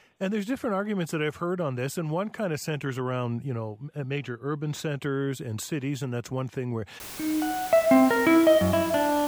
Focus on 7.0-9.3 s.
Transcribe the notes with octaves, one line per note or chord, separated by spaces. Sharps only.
D#4
F#5
E5
C4
A#4
E4
D#5
F#2
E4
D4